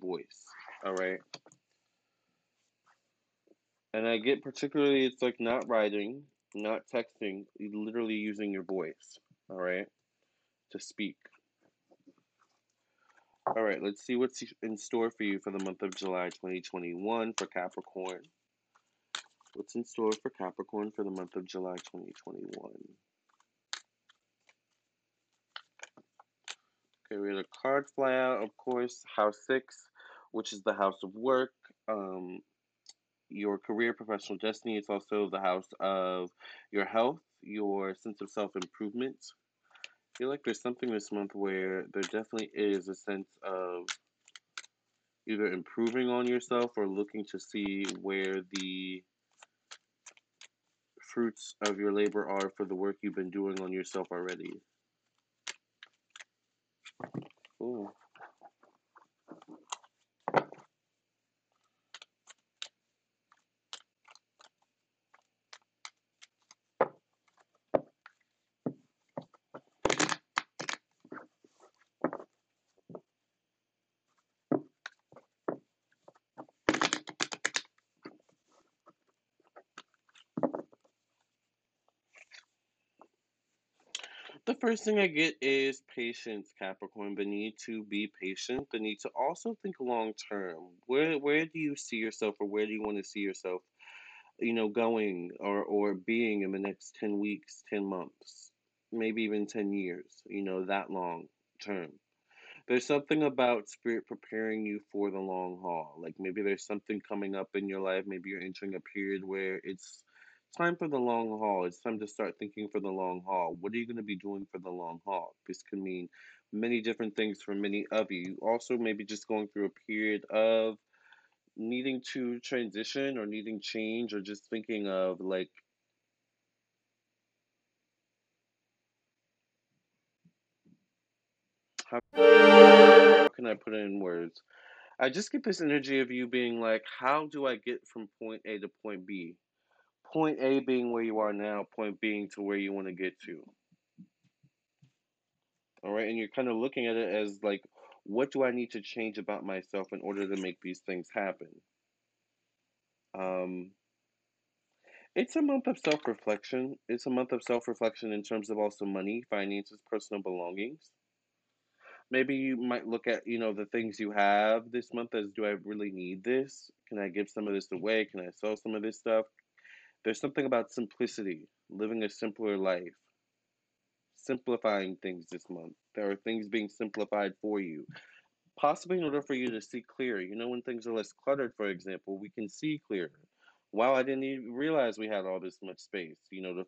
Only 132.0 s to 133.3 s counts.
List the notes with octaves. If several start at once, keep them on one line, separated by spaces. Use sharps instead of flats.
G#3 D4 A4 A#4 D5 G5